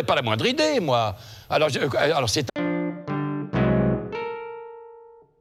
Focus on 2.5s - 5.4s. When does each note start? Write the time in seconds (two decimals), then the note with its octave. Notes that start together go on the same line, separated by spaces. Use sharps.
2.56 F3 D4
3.08 D3 G3
3.53 C2 C3 E3 F#3 G#3 B3
4.12 A4 A#4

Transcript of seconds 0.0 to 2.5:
pas la moindre idée, moi. Alors, je- alors c'est